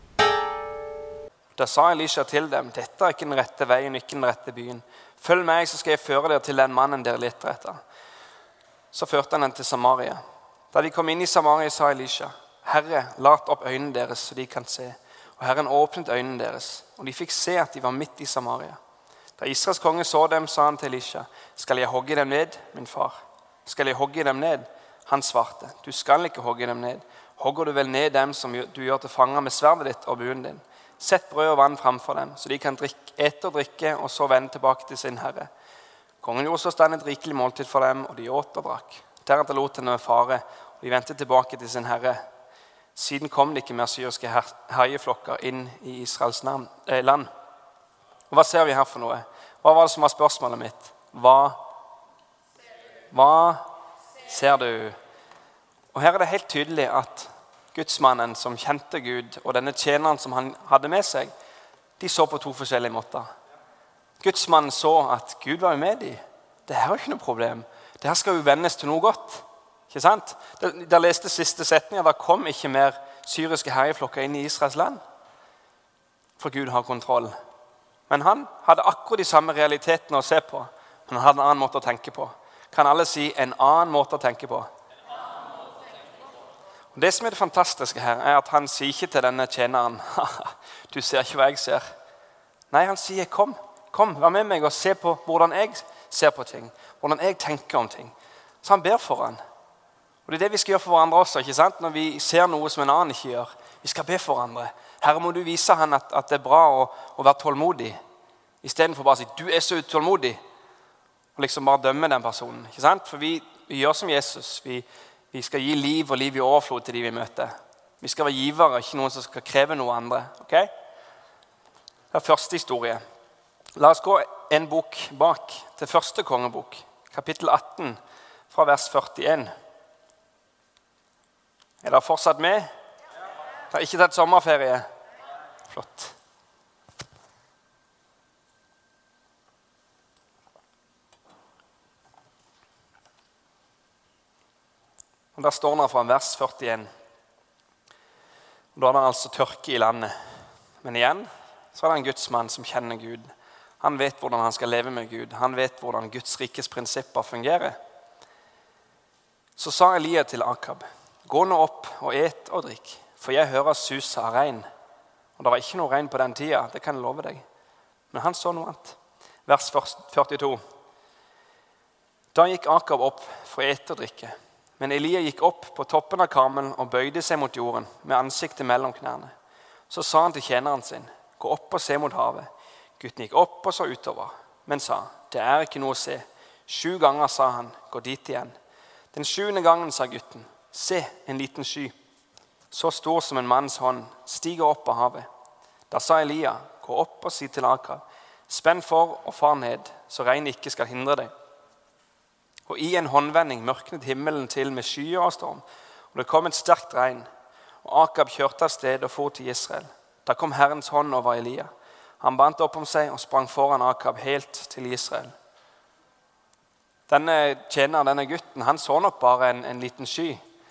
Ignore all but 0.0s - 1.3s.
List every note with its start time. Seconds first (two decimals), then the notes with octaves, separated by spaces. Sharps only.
0.19 G#4 A4 D5 G5 A#5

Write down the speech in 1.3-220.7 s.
Da sa Elisha til dem, dette er ikke den rette veien ikke den rette byen. Følg meg, så skal jeg føre dere til den mannen dere leter etter. Så førte han den til Samaria. Da de kom inn i Samaria, sa Elisha, Herre, lat opp øynene deres, så de kan se. Og Herren åpnet øynene deres, og de fikk se at de var midt i Samaria. Da Israels konge så dem, sa han til Elisha, skal jeg hogge dem ned, min far? Skal jeg hogge dem ned? Han svarte, du skal ikke hogge dem ned. Hogger du vel ned dem som du gjør til fanger med sverdet ditt og buen din? Sett brød og vann framfor dem, så de kan drikke, ete og drikke, og så vende tilbake til sin herre. Kongen gjorde så stand et rikelig måltid for dem, og de åt og drakk. Deretter lot henne fare, og de vendte tilbake til sin herre. Siden kom det ikke mer syriske herjeflokker inn i Israels eh, land. Og Hva ser vi her for noe? Hva var det som var spørsmålet mitt? Hva, hva ser du? Og Her er det helt tydelig at gudsmannen som kjente Gud, og denne tjeneren som han hadde med seg, de så på to forskjellige måter. Gudsmannen så at Gud var med dem. Det her er jo ikke noe problem. Det her skal jo vendes til noe godt. Ikke sant? Der leste siste setning at det kom ikke mer syriske herjeflokker inn i Israels land. For Gud har kontroll. Men han hadde akkurat de samme realitetene å se på, men han hadde en annen måte å tenke på. Kan alle si en annen måte å tenke på? Det som er det fantastiske her, er at han sier ikke til denne tjeneren du ser ikke hva jeg ser. Nei, han sier kom, kom, vær med meg og se på hvordan jeg ser på ting. Hvordan jeg tenker om ting. Så han ber for han. Og Det er det vi skal gjøre for hverandre også. ikke sant? Når vi ser noe som en annen ikke gjør. Vi skal be for hverandre. Herre, må du vise han at, at det er bra å, å være tålmodig, istedenfor bare å si 'du er så utålmodig', og liksom bare dømme den personen. ikke sant? For vi, vi gjør som Jesus. Vi, vi, skal gi liv og liv i overflod til de vi møter. Vi skal være givere, ikke noen som skal kreve noe andre. ok? Det er første historie. La oss gå en bok bak, til første kongebok, kapittel 18, fra vers 41. Er dere fortsatt med? Har ikke tatt sommerferie? Flott. Og Der står det fra vers 41. Da er det altså tørke i landet. Men igjen så er det en gudsmann som kjenner Gud. Han vet hvordan han skal leve med Gud. Han vet hvordan Guds rikes prinsipper fungerer. Så sa Elia til Akab, gå nå opp og et og drikk, for jeg hører suset av regn. Og det var ikke noe regn på den tida, det kan jeg love deg. Men han så noe annet. Vers 42. Da gikk Akab opp for å ete og drikke. Men Elia gikk opp på toppen av Karmel og bøyde seg mot jorden med ansiktet mellom knærne. Så sa han til tjeneren sin, gå opp og se mot havet. Gutten gikk opp og så utover, men sa, det er ikke noe å se. Sju ganger sa han, gå dit igjen. Den sjuende gangen sa gutten, se, en liten sky, så stor som en manns hånd, stiger opp av havet. Da sa Elia, gå opp og si til Akab, spenn for og far ned, så regnet ikke skal hindre deg. Og i en håndvending mørknet himmelen til med skyer og storm, og det kom et sterkt regn. Og Akab kjørte av sted og for til Israel. Da kom Herrens hånd over Elia. Han bandt opp om seg og sprang foran Akab helt til Israel. Denne tjeneren, denne gutten, han så nok bare en, en liten sky.